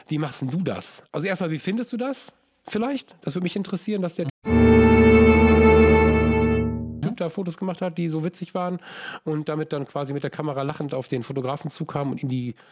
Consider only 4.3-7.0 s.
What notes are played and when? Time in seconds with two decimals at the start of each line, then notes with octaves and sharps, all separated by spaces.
4.46 D#2 A2 A4